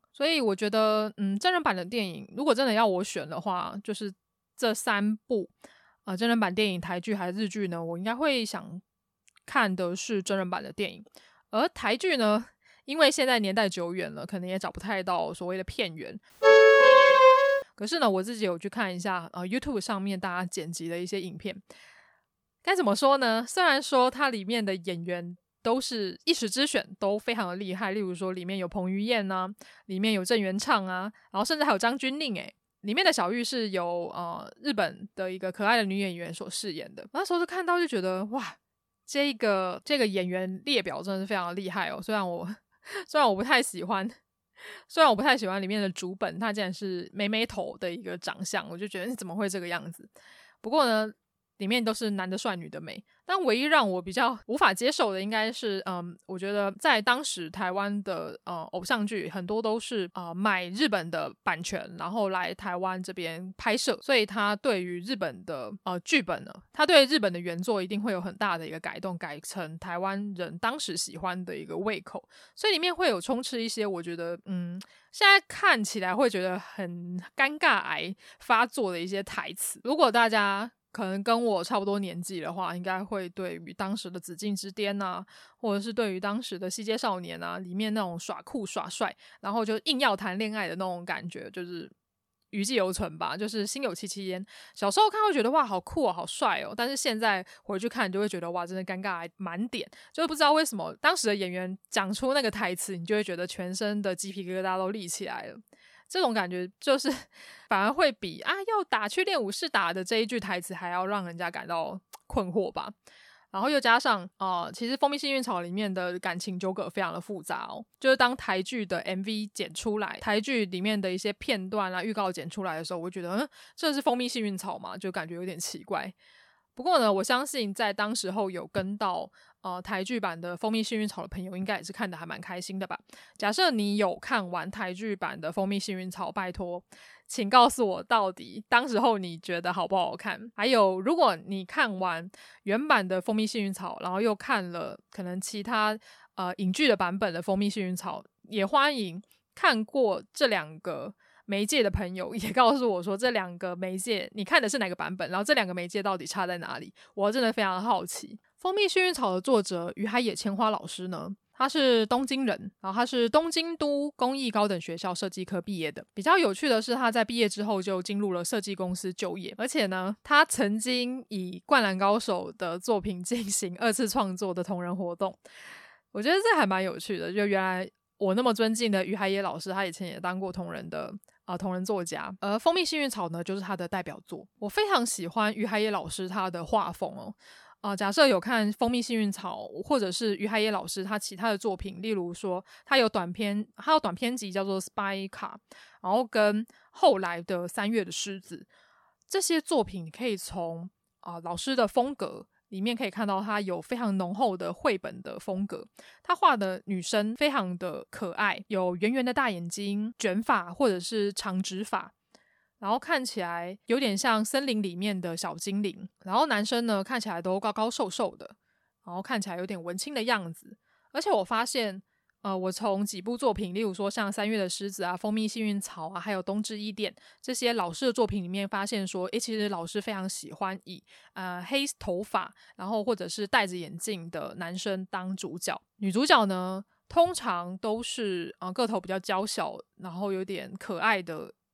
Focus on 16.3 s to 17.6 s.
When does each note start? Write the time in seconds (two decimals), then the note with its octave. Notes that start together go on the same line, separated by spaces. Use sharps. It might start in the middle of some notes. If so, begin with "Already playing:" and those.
16.42 A4 C#5
16.80 C5
17.18 C5
17.36 C#5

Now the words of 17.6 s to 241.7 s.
可是呢，我自己有去看一下，呃，YouTube 上面大家剪辑的一些影片。该怎么说呢？虽然说它里面的演员都是一时之选，都非常的厉害。例如说，里面有彭于晏啊，里面有郑元畅啊，然后甚至还有张钧甯。诶，里面的小玉是由呃日本的一个可爱的女演员所饰演的。那时候就看到就觉得哇，这个这个演员列表真的是非常的厉害哦。虽然我。虽然我不太喜欢，虽然我不太喜欢里面的主本，他竟然是妹妹头的一个长相，我就觉得你怎么会这个样子？不过呢。里面都是男的帅，女的美，但唯一让我比较无法接受的，应该是，嗯，我觉得在当时台湾的呃偶像剧很多都是呃买日本的版权，然后来台湾这边拍摄，所以他对于日本的呃剧本呢，他对日本的原作一定会有很大的一个改动，改成台湾人当时喜欢的一个胃口，所以里面会有充斥一些我觉得嗯现在看起来会觉得很尴尬癌发作的一些台词，如果大家。可能跟我差不多年纪的话，应该会对于当时的《紫禁之巅》啊，或者是对于当时的《西街少年》啊，里面那种耍酷耍帅，然后就硬要谈恋爱的那种感觉，就是余悸犹存吧，就是心有戚戚焉。小时候看会觉得哇，好酷哦，好帅哦，但是现在回去看就会觉得哇，真的尴尬满点，就是不知道为什么当时的演员讲出那个台词，你就会觉得全身的鸡皮疙瘩都立起来了。这种感觉就是，反而会比啊要打去练武士打的这一句台词还要让人家感到困惑吧。然后又加上啊、其实《蜂蜜幸运草》里面的感情纠葛非常的复杂哦。就是当台剧的 MV 剪出来，台剧里面的一些片段啊、预告剪出来的时候，我觉得，嗯，这是《蜂蜜幸运草》吗？就感觉有点奇怪。不过呢，我相信在当时候有跟到。呃，台剧版的《蜂蜜幸运草》的朋友应该也是看得还蛮开心的吧？假设你有看完台剧版的《蜂蜜幸运草》，拜托，请告诉我到底当时候你觉得好不好看？还有，如果你看完原版的《蜂蜜幸运草》，然后又看了可能其他呃影剧的版本的《蜂蜜幸运草》，也欢迎看过这两个媒介的朋友 也告诉我说，这两个媒介你看的是哪个版本？然后这两个媒介到底差在哪里？我真的非常好奇。《蜂蜜幸运草》的作者于海野千花老师呢，他是东京人，然后他是东京都工艺高等学校设计科毕业的。比较有趣的是，他在毕业之后就进入了设计公司就业，而且呢，他曾经以《灌篮高手》的作品进行 二次创作的同人活动。我觉得这还蛮有趣的，就原来我那么尊敬的于海野老师，他以前也当过同人的啊、同人作家。而《蜂蜜幸运草》呢，就是他的代表作。我非常喜欢于海野老师他的画风哦。啊、假设有看《蜂蜜幸运草》或者是于海野老师他其他的作品，例如说他有短篇，他有短篇集叫做《Spy 卡》，然后跟后来的《三月的狮子》这些作品，可以从啊、老师的风格里面可以看到他有非常浓厚的绘本的风格。他画的女生非常的可爱，有圆圆的大眼睛、卷发或者是长直发。然后看起来有点像森林里面的小精灵，然后男生呢看起来都高高瘦瘦的，然后看起来有点文青的样子。而且我发现，呃，我从几部作品，例如说像《三月的狮子》啊，《蜂蜜幸运草》啊，还有《冬至伊甸》这些老师的作品里面，发现说，诶，其实老师非常喜欢以呃黑头发，然后或者是戴着眼镜的男生当主角，女主角呢，通常都是呃个头比较娇小，然后有点可爱的。